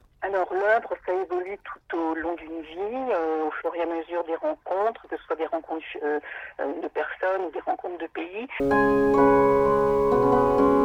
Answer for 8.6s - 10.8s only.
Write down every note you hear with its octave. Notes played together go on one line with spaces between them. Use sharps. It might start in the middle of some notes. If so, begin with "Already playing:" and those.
Already playing: C#3
G#3 G#5
C#3 B4 C#5
G#3
B2 B3
C#4
B3
G#3 C#4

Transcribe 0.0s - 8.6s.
alors l'œuvre, ça évolue tout au long d'une vie, euh, au fur et à mesure des rencontres, que ce soit des rencontres euh, euh, de personnes ou des rencontres de pays.